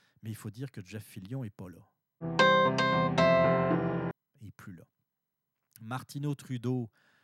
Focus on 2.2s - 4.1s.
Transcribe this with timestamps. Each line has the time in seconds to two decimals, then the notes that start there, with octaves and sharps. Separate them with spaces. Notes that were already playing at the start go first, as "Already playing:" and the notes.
Already playing: E2 C3 E3
2.39 G3 C5
2.65 C3
2.78 C5
2.92 E2
3.18 F2 C5 E5
3.44 F1
3.71 E3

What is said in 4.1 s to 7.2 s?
Il n'est plus là. Martineau Trudeau,